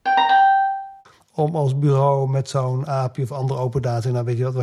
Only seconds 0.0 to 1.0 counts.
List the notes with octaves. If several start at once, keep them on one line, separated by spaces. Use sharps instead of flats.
G5
A#5
G5